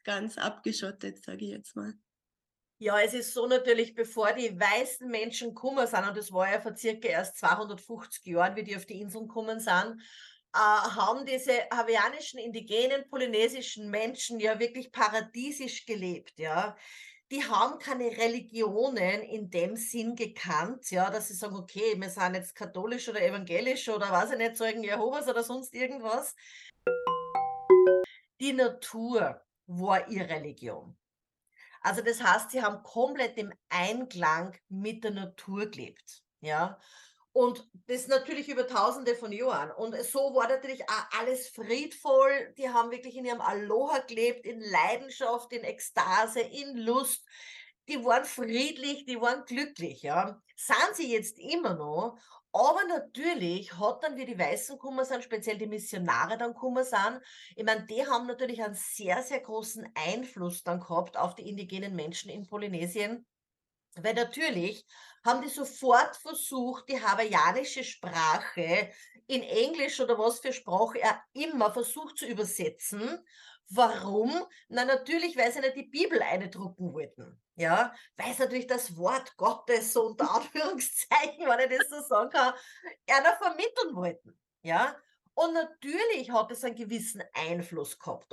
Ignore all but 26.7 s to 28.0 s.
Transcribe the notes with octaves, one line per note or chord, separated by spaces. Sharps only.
B4
C6
G5
F#4
C#5